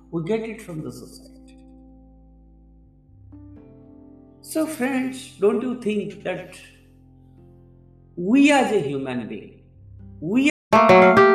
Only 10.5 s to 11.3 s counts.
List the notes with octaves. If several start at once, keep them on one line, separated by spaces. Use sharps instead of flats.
A3 A#3
F#3
F5
G4